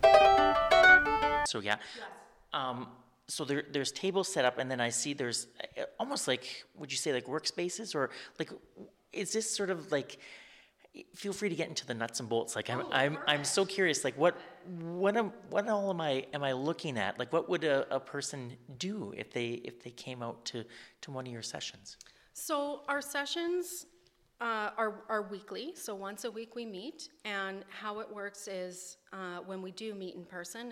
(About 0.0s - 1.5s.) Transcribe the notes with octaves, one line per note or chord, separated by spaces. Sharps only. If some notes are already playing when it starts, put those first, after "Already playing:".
G4 E5
D#5
G4 E5
D4
D4
F#4 E5
F#5
D4
A4
D4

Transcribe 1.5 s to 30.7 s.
so yeah. Yes. Um, so there, there's tables set up, and then I see there's uh, almost like, would you say like workspaces, or like, is this sort of like feel free to get into the nuts and bolts. Like I'm, oh, I'm, I'm so curious. Like what, what am, what all am I, am I looking at? Like what would a, a person do if they, if they came out to, to one of your sessions? So our sessions uh, are, are weekly. So once a week we meet, and how it works is uh, when we do meet in person,